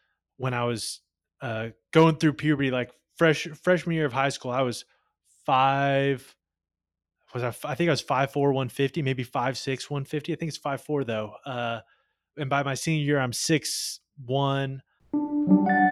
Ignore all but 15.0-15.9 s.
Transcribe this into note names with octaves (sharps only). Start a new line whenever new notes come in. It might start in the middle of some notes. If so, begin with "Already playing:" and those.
D4
F#3 G3 D4
F#5 A6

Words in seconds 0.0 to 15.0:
when I was uh, going through puberty, like fresh freshman year of high school, I was five. Was I? I think I was five four, one fifty, maybe five six, one fifty. I think it's five four though. Uh, and by my senior year, I'm six one,